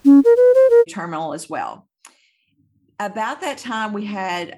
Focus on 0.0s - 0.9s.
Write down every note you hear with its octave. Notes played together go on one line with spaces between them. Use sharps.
C#4
A#4
B4
C5
A#4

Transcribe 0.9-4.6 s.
terminal as well. About that time, we had